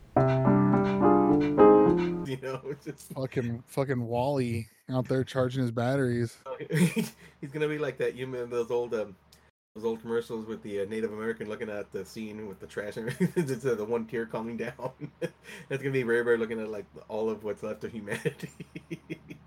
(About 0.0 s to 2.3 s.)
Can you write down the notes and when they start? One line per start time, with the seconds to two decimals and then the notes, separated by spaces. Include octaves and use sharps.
0.16 C3
0.45 G3 D4
0.73 G3
1.01 D4 F4 G#4
1.29 D3
1.57 G#3 C4 D#4 G#4
1.86 F3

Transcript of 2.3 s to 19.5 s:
You know, just Fucking fucking WALL-E out there charging his batteries. he's gonna be like that. You remember those old um, those old commercials with the uh, Native American looking at the scene with the trash and everything. it's uh, the one tear coming down. That's gonna be Ray Bear looking at like all of what's left of humanity.